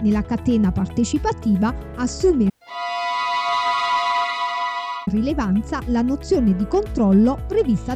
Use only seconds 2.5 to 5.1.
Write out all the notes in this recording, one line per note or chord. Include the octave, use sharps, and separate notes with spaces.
F5 B5 C#6 D#6